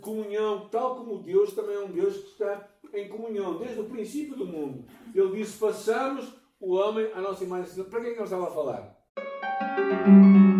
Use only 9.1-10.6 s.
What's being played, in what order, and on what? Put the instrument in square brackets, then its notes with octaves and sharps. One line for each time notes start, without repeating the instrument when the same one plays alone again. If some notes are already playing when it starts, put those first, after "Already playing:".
[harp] C#5
G5
C#4
G4
F#2
G3
C#6
F#3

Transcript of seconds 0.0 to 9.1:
comunhão, tal como Deus também é um Deus que está em comunhão, desde o princípio do mundo. Ele disse: façamos o homem à nossa imagem. Para quem é ele estava a falar?